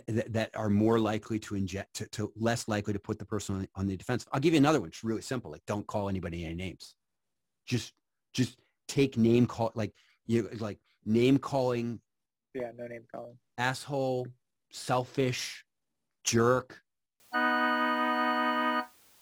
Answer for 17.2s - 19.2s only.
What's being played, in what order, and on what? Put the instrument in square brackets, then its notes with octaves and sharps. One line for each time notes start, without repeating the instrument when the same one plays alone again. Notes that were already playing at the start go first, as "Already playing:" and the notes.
[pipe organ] B3 D#4 F#6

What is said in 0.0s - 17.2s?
that, that are more likely to inject to, to less likely to put the person on, on the defense i'll give you another one it's really simple like don't call anybody any names just just take name call like you like name calling yeah, no name calling. asshole selfish jerk